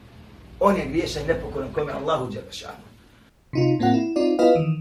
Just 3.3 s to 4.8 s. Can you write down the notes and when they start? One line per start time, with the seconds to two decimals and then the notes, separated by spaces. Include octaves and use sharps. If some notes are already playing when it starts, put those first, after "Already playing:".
3.53 C3 D#4 F4
3.79 A2 A#3 C4 F4 F#5
3.94 E4
4.16 C4 D#4 F4 D5
4.39 B3 E4 F4 B4 D#5 F5
4.55 D#3 E3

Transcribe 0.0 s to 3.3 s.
on je griješan i nepokoran kome Allahu Đelešanu.